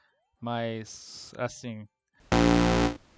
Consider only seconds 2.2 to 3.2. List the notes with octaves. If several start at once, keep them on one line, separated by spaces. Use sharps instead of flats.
A#1